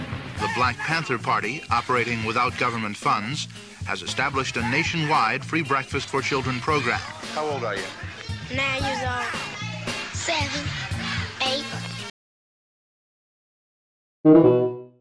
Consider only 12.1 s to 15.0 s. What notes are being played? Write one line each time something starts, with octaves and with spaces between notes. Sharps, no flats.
D#3
E3
B2